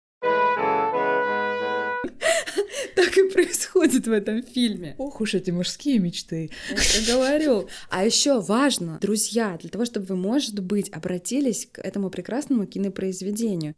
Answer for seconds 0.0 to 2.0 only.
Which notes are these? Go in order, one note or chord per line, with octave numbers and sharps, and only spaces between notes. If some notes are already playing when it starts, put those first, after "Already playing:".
A2 E3 G#3 B4
F#2 C#3 E3 G#3 B3 A4
C#3 E3 G#3 B3 B4
G#2 G#3 B3
A2 G#3 B3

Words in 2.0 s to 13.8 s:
Происходит в этом фильме. Ох уж эти мужские мечты. Я говорю. А еще важно, друзья, для того, чтобы вы, может быть, обратились к этому прекрасному кинопроизведению.